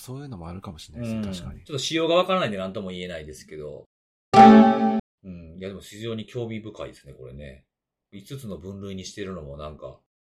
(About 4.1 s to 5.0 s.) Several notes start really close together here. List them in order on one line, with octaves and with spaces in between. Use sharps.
G4 A3 C#4